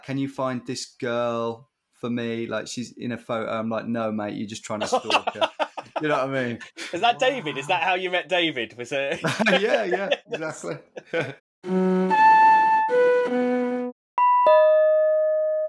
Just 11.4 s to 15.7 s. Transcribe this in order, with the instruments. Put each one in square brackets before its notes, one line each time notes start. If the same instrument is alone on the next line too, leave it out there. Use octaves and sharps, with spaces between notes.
[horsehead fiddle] F#3
A5
B4
B3
[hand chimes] B5
D#5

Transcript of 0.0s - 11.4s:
Can you find this girl for me? Like she's in a photo. I'm like, no, mate, you're just trying to stalk her. You know what I mean? Is that David? Is that how you met David? Was it? yeah, yeah, exactly.